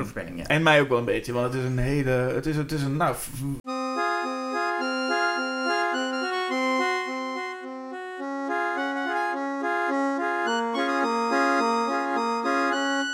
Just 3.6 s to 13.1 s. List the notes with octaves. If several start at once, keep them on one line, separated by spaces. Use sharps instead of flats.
C4 D#6
F4 G#4
C4
F4 G#4
C4 F6
F4 G#4
C4
F4 G#4
C4 F#6
F6
F#4
C#6
C4 C6
F#4
C4
F#4
C4
F#4
C#4
F4 G#4
C#4 F#5
F#5
F4 G#4
G#5
C#4
F4 G#4
C#4
F4 G#4
A#3 F#6
C#4 F4 G#4 C#6
D#6
A#3 D#6
C#4 F4 G#4
A#3
C#4 F4 G#4
A#3 D#6
C#4 F4 G#4 D#6
C#4 F#6